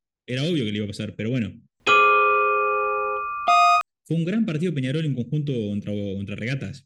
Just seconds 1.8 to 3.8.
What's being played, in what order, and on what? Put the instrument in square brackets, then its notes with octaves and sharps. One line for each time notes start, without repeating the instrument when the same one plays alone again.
[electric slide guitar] G#4 B4 C5 [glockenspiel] D6 F6 D#7
[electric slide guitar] F5 [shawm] D#6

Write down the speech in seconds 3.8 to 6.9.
fue un gran partido Peñarol en conjunto contra, Regatas.